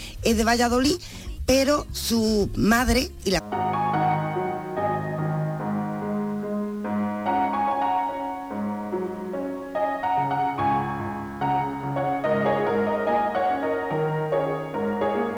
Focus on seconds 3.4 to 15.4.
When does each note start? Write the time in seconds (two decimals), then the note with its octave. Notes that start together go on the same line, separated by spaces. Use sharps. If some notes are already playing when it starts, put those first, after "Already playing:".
Already playing: G#2
3.52 G#1 F#5 A#5
3.73 G#5 C#6
3.93 D#3 F#5 A#5
4.36 F#3
4.77 G#1 D#5 G#5
5.18 D#3
5.59 G#2
6.01 G#3
6.43 G#3
6.84 G#2
7.26 C#4 F#5 A#5
7.53 G#5 C#6
7.67 C#4 G#5
7.81 F#5 A#5
8.09 C#4
8.50 G#2
8.92 F#3
9.33 C#4
9.75 C#4 D#5 G#5
10.03 F#5 A#5
10.17 C#3
10.30 F#5 A#5
10.58 C#2 G#5 C#6
10.99 C#2
11.41 C#3 F#5 A#5
11.83 C#3
11.96 C#5 F#5
12.24 G#2 A#4 D#5
12.41 D#5
12.45 G#4 C#5
12.66 G#2 A#4
12.87 A#4 D#5
13.07 A#3 D#5 G#5
13.35 C#5 F#5
13.50 C#4
13.62 A#4 D#5
13.90 D#3 A#4
14.32 C#4 G#4 C#5
14.74 G#2 A#4
15.01 G#4 C#5
15.15 A#3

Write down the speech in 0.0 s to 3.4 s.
Es de Valladolid, pero su madre y la